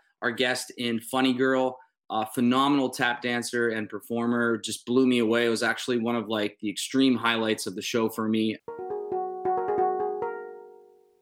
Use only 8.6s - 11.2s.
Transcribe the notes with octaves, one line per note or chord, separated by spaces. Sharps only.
A#4
F#4
G#4
F#4
F#4
A#4
G#4
F#4
G#4
A#4